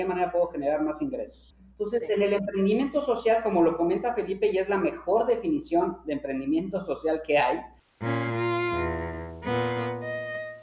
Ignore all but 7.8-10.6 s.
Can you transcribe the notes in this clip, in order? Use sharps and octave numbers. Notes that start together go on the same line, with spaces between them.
A#2 C#4
F4
E2
A#2 B3
D#5